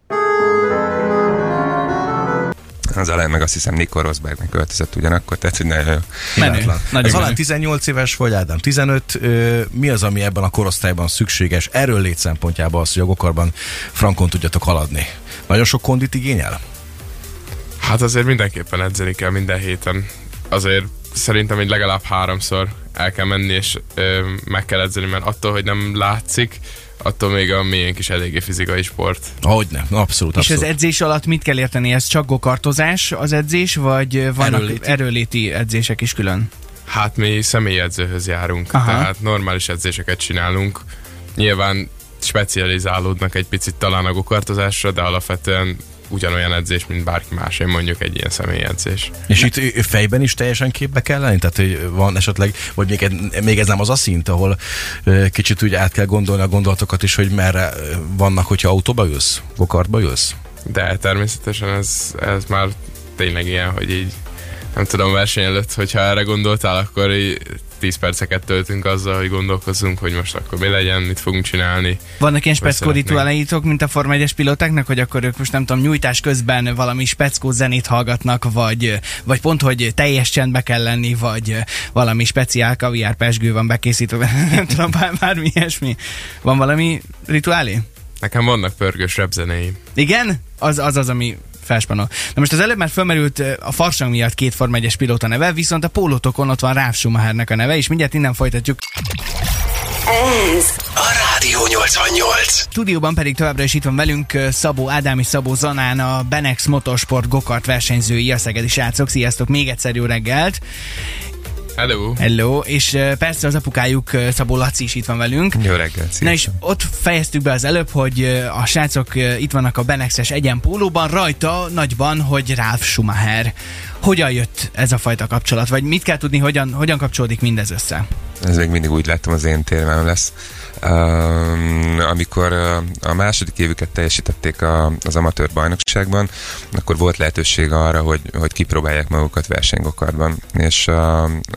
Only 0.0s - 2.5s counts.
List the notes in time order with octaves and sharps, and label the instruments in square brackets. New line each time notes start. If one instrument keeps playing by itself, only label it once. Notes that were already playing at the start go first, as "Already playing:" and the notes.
[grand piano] A3 [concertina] G#4
[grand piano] G#2
[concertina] B4
[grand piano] F2 [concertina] A4
[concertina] B4
[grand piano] G#3
[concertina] G#4
[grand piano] G#1
[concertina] F#4
F4
[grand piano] C#4
[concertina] F4
[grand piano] F1 [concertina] F#4
[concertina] A4
[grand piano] F3
[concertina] B4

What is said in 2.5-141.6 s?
Az alá meg azt hiszem Nico Rosbergnek költözött ugyanakkor, tehát hogy nagyon Menő. Nagyon Ez alá menő. 18 éves vagy Ádám? 15. Ö, mi az, ami ebben a korosztályban szükséges erről lét szempontjából az, hogy a gokarban frankon tudjatok haladni? Nagyon sok kondit igényel? Hát azért mindenképpen edzeni kell minden héten. Azért szerintem egy legalább háromszor el kell menni, és ö, meg kell edzeni, mert attól, hogy nem látszik, attól még a miénk is eléggé fizikai sport. Ahogy nem, abszolút, És abszolút. az edzés alatt mit kell érteni? Ez csak gokartozás az edzés, vagy vannak Erőléti. erőléti, edzések is külön? Hát mi személyedzőhöz járunk. Aha. tehát normális edzéseket csinálunk. Nyilván specializálódnak egy picit talán a gokartozásra, de alapvetően ugyanolyan edzés, mint bárki más, én mondjuk egy ilyen személyedzés. És itt ö, fejben is teljesen képbe kell lenni? Tehát, hogy van esetleg, vagy még, még ez nem az a szint, ahol kicsit úgy át kell gondolni a gondolatokat is, hogy merre vannak, hogyha autóba ülsz, gokartba ülsz? De természetesen ez, ez már tényleg ilyen, hogy így nem tudom, verseny előtt, hogyha erre gondoltál, akkor így 10 perceket töltünk azzal, hogy gondolkozzunk, hogy most akkor mi legyen, mit fogunk csinálni. Vannak ilyen speckó rituáleitok, mint a Forma 1-es pilótáknak, hogy akkor ők most nem tudom, nyújtás közben valami speckó zenét hallgatnak, vagy, vagy pont, hogy teljes csendbe kell lenni, vagy valami speciál kaviár pesgő van bekészítve, nem tudom, bár, bármi ilyesmi. Van valami rituálé? Nekem vannak pörgős repzenéim. Igen? Az az, az ami felspanol. Na most az előbb már felmerült a farsang miatt két Forma 1-es pilóta neve, viszont a pólótokon ott van Ralf Schumachernek a neve, és mindjárt innen folytatjuk. Ez a Rádió 88. Stúdióban pedig továbbra is itt van velünk Szabó Ádám és Szabó Zanán, a Benex Motorsport gokart versenyzői, a szegedi srácok. Sziasztok, még egyszer jó reggelt. Hello! Hello, és persze az apukájuk Szabó Laci is itt van velünk. Jó reggelt, Na és ott fejeztük be az előbb, hogy a srácok itt vannak a Benexes egyenpólóban, rajta nagyban, hogy Ralf Schumacher. Hogyan jött ez a fajta kapcsolat? Vagy mit kell tudni, hogyan, hogyan kapcsolódik mindez össze? Ez még mindig úgy láttam az én témám lesz. Um, amikor a második évüket teljesítették a, az amatőr bajnokságban, akkor volt lehetőség arra, hogy, hogy kipróbálják magukat versenygokartban. És uh,